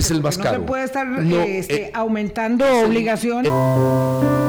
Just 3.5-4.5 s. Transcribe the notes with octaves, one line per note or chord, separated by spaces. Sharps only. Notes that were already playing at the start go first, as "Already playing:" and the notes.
Already playing: C3 B5
C3
D4